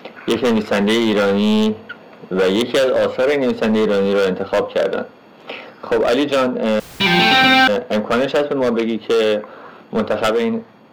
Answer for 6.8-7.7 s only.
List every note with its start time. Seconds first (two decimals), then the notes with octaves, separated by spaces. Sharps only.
7.01 G3
7.06 F3 G5
7.19 A3
7.31 C4
7.44 C4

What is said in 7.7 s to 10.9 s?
امکانش هست به ما بگی که منتخب این